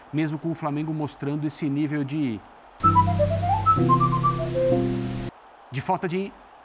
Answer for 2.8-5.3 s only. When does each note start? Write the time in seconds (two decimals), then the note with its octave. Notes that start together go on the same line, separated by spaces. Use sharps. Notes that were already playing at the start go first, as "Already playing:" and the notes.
2.83 G1 G2 E3 E6
2.95 B5
3.07 F5
3.19 D5
3.30 E5
3.42 F5
3.49 G5
3.53 A5
3.66 E6
3.76 C3 E3 B3 F4
3.89 C6
4.00 D6
4.12 C6
4.23 D6
4.39 E5
4.54 C5
4.70 B2 G3 C4 F4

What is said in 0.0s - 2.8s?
mesmo com o Flamengo mostrando esse nível de,